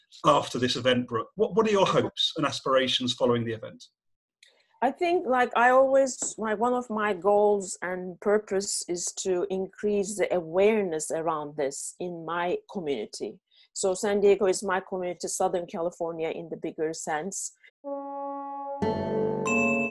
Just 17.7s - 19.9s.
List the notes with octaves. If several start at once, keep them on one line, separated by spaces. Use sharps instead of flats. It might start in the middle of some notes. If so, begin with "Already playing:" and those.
C#4
G1 A3
C#3 A#3 C6 E7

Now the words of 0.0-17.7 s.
after this event, Brooke, what, what are your hopes and aspirations following the event? I think like I always like one of my goals and purpose is to increase the awareness around this in my community. So San Diego is my community, Southern California in the bigger sense.